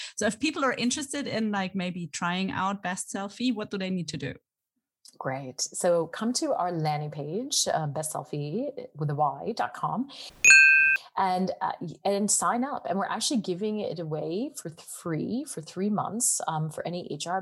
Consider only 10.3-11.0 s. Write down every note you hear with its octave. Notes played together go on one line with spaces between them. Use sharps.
G6 D#7 E7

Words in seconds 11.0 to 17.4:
and, uh, and sign up. And we're actually giving it away for free for three months um, for any HR